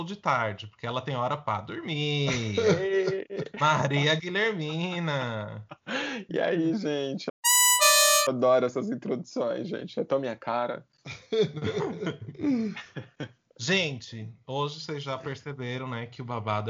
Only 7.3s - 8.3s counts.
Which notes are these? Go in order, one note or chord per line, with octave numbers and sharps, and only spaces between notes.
B5
D5 D#5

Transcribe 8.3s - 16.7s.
adoro essas introduções, gente. É tão minha cara. Gente, hoje vocês já perceberam, né, que o babado